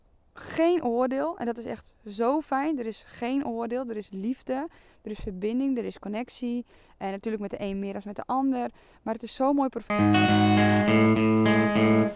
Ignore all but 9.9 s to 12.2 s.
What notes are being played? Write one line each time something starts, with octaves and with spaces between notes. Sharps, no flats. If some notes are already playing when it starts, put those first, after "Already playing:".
Already playing: G#3
G#2
F#4
G#2
G#3
A2
A2
G#3
A2